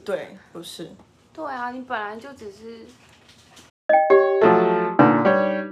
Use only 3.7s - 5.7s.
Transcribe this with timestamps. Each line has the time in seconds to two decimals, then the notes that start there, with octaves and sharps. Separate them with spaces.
3.89 D#5 G5
4.10 G4 C#5
4.41 F3 F#3 A3
4.99 A#2 D3 D4 D#4 B4
5.25 G3 C#5